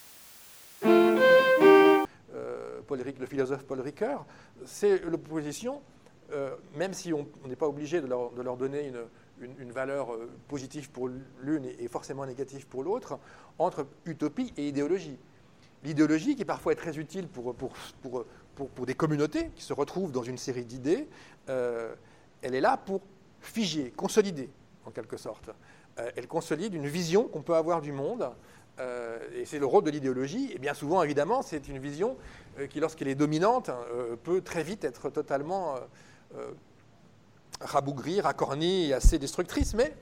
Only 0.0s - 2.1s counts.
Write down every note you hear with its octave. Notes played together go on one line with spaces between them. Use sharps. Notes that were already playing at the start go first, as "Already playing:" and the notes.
A3 F4
C5
D#4 G4